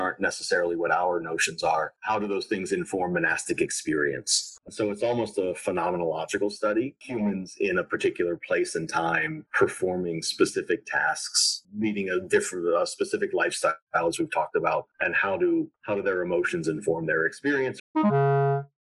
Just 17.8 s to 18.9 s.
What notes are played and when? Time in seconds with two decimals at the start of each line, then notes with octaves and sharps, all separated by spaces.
17.96 D#4
18.03 G#3
18.11 C#3